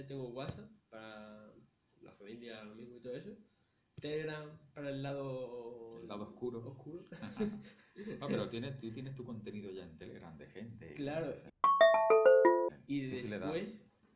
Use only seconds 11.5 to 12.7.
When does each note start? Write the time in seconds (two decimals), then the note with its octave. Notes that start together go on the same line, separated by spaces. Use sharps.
11.64 C#6
11.81 E5
11.94 A5
12.10 A4
12.26 C5
12.45 F4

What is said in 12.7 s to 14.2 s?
y das. después